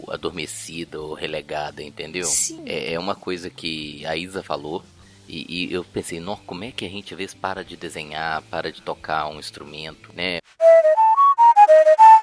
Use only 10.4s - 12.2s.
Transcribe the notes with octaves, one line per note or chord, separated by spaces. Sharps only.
E5
D#5
A5
C#6
A#5
G#5
D#5
D#5
A5